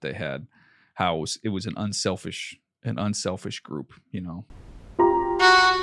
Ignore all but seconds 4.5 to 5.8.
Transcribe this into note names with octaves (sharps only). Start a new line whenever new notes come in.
F4 G4 A#5
F#4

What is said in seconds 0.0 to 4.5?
they had, how it was, it was an unselfish, an unselfish group, you know.